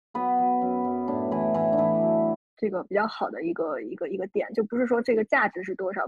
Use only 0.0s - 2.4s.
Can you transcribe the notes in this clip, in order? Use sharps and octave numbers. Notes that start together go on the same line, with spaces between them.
F#3 B3 B4
F#3
F#2
F#2
A2 D4
E3 A3 E4
A2 E3 E4
D4
A2 E3 E4
F#3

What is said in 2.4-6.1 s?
这个比较好的一个一个一个点，就不是说这个价值是多少。